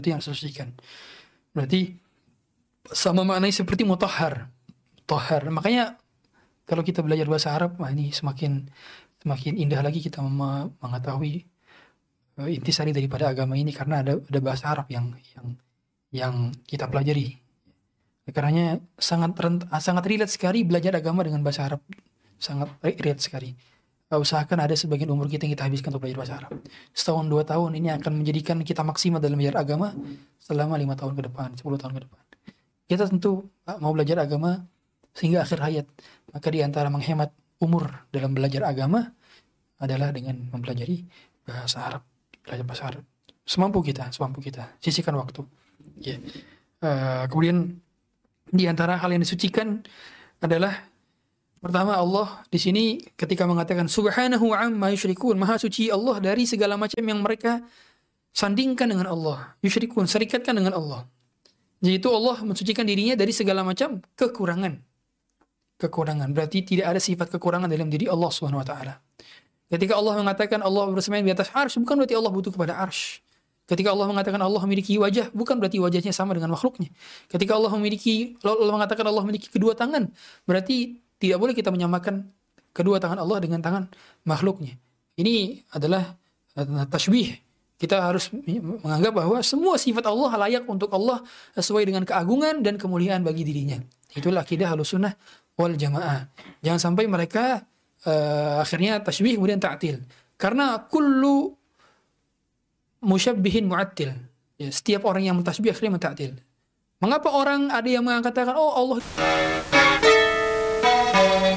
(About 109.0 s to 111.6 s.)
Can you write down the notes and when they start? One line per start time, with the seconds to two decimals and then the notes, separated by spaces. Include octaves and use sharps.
109.18 D#2
109.72 C3 D#3 C#4
110.03 A4 D#5 E5
110.83 A#3
111.13 F#3